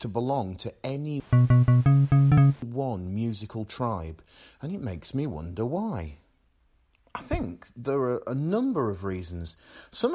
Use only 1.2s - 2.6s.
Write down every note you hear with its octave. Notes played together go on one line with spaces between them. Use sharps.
B2
B2
B2
C#3
C#3
D3
C#3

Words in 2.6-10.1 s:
one musical tribe, and it makes me wonder why. I think there are a number of reasons. Some